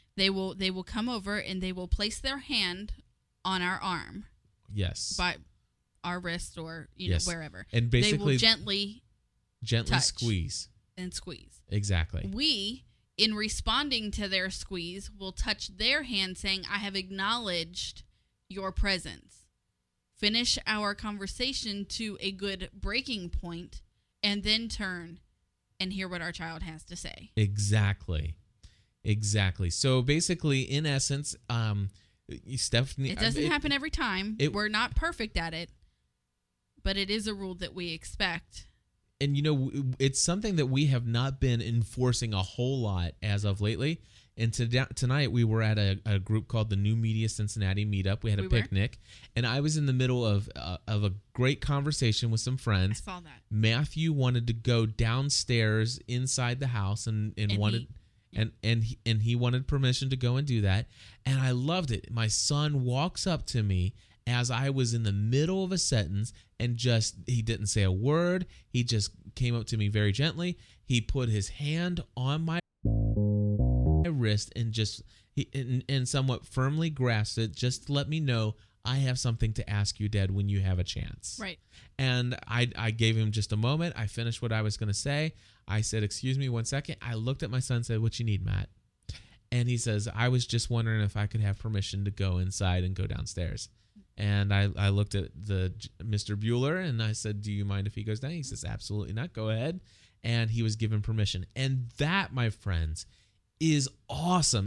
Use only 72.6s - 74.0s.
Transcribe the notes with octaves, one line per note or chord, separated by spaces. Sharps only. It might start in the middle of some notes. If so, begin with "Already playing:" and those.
A1
G#2
B1
D#2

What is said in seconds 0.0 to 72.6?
they will they will come over and they will place their hand on our arm Yes. by our wrist or you Yes. know wherever. And they will gently Gently squeeze. and squeeze. Exactly. We in responding to their squeeze will touch their hand saying I have acknowledged your presence. Finish our conversation to a good breaking point and then turn and hear what our child has to say. Exactly. Exactly. So basically, in essence, um, Stephanie. It doesn't it- happen every time. it- We're not perfect at it, but it is a rule that we expect. and you know it's something that we have not been enforcing a whole lot as of lately and to, tonight we were at a, a group called the new media cincinnati meetup we had a We were. picnic and i was in the middle of uh, of a great conversation with some I friends saw that. matthew wanted to go downstairs inside the house and, and, And wanted he- and and he, and he wanted permission to go and do that and i loved it my son walks up to me as i was in the middle of a sentence and just he didn't say a word he just came up to me very gently he put his hand on my